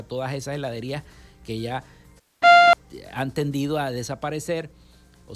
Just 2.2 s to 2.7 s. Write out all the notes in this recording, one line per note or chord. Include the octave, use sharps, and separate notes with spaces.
F5